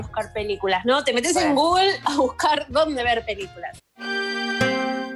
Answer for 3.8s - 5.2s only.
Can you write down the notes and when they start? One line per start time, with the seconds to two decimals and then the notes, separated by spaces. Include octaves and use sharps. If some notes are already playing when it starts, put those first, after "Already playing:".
3.99 A#3 G4 G6
4.61 C4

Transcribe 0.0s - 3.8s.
a buscar películas, ¿no? Te metes Bueno. en Google a buscar dónde ver películas.